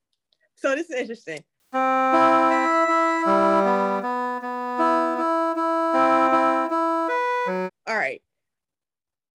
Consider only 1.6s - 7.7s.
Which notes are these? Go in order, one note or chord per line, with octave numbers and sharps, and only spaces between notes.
C4
E4
E5
E4
G3
B3
B3
B3
E4
E4
E4
C4
E4
E4
B4
F#3